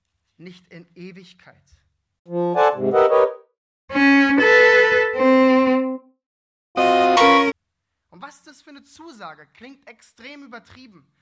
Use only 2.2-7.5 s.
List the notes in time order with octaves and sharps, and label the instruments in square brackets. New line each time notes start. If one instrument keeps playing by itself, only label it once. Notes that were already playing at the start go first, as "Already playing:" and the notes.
[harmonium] F3
A4 C5 D5 F#5 G#5 A5
G#2 C3
G4 A#4 B4 D#5 E5 F#5
G4 A#4 B4 C#5 D#5
[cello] C#4
A4 B4
C4
[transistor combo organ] C4 F#4 D#6 [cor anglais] F4 [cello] D#5
[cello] C#4 A#4 [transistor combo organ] B4 A#5 B5 [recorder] C#6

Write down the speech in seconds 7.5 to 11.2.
Und was ist das für eine Zusage? Klingt extrem übertrieben.